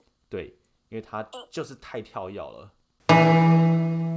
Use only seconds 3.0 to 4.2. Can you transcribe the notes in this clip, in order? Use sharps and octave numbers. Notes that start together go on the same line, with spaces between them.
E3